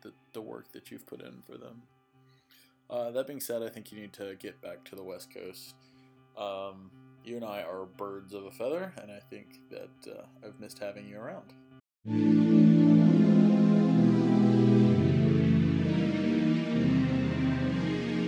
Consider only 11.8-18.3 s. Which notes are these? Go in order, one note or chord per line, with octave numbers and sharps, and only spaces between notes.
A2 E3 A3 D4
E3 G#3 C4 F4
B2 G#3 B3 E4 G4
F#2 C#3 E3 A3
E3 G3 A#3 D#4
E2 C3 D#3 G3 C4
F3 A#3 D#4 G#4